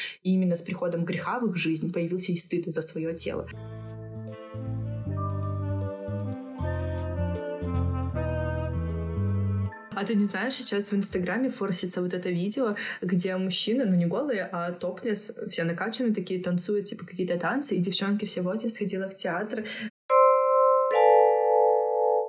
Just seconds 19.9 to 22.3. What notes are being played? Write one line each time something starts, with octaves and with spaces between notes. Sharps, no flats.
C5 D5 C6 E6
A4 B4 D5 F5 G#5 A5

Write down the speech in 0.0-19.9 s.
И именно с приходом греха в их жизнь появился и стыд за свое тело. А ты не знаешь, сейчас в Инстаграме форсится вот это видео, где мужчины, ну не голые, а топлес, все накачанные такие, танцуют, типа какие-то танцы, и девчонки все, вот я сходила в театр,